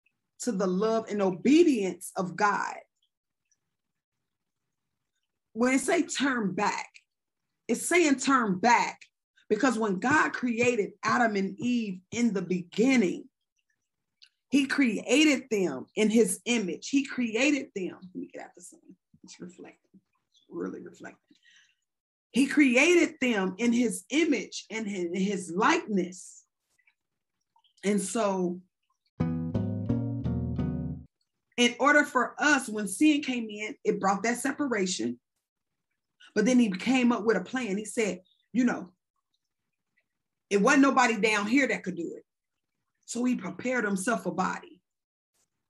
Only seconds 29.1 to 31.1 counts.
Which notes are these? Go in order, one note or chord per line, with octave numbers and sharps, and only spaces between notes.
F#2 E3 B3
G#2 F#3 B3
A#2 A#3 C#4
E2 B2 F#3 A#3
D#2 C#3 F#3 B3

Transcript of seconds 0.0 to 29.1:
to the love and obedience of God when it say turn back, it's saying turn back because when God created Adam and Eve in the beginning, he created them in his image. He created them. Let me get out the sun. It's reflecting. It's really reflecting. He created them in his image and in his likeness. And so,